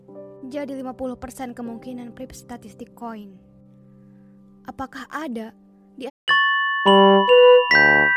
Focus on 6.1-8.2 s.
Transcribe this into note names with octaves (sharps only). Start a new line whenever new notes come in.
C#6 A6 F#7
G3 B5 F#7
B4 F7
D2 G6 B6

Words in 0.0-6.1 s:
Jadi 50% kemungkinan prip statistik koin. Apakah ada di